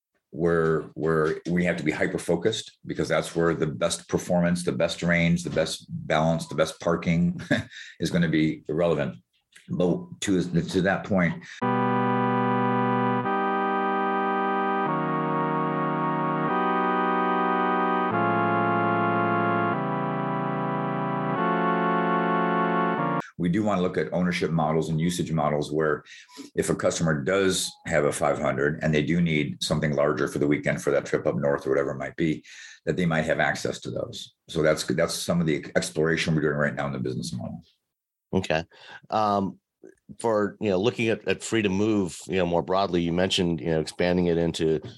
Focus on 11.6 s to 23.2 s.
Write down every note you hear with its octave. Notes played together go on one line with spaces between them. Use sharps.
B2 G3 B3
G3 B3 D#4 G4
D#3 F#3 A#3 C#4
F#3 B3 D#4 G4
A2 F3 G#3 C#4 F4
C#3 E3 G3 B3
F3 A3 C#4 F#4
D3 F3 A#3 C#4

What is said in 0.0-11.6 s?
where where we have to be hyper focused because that's where the best performance, the best range, the best balance, the best parking is going to be relevant. But to to that point,